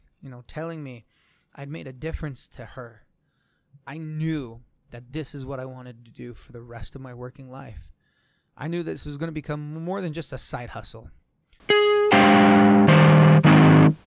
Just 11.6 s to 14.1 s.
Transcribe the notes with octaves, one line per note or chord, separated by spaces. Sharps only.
G#4
G#3 D4 G4 C5 F5 G5
D#3 G3 C5
D#3 F#3 G#3 C4 D#4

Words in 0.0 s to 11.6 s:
you know, telling me I'd made a difference to her, I knew that this is what I wanted to do for the rest of my working life. I knew this was going to become more than just a side hustle.